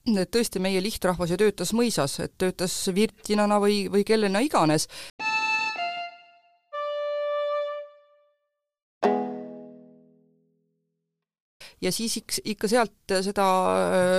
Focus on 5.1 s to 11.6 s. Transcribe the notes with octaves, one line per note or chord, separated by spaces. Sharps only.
A5 E6
F5
D5
E3 G#3 B3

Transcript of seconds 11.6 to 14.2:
ja siis ikka sealt seda